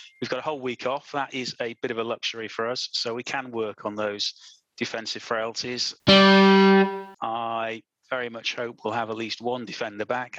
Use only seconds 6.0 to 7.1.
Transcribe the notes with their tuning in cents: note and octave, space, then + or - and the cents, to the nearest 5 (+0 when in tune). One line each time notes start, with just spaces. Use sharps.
G3 -15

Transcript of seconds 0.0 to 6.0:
we've got a whole week off. That is a bit of a luxury for us. So we can work on those defensive frailties.